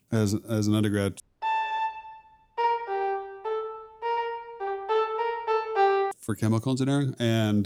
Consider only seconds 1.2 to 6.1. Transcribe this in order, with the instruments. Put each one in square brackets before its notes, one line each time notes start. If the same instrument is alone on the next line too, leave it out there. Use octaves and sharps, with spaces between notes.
[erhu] A5
A#4
G4
A4
A#4
G4
A4
A#4
A4
G4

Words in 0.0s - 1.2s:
as as an undergrad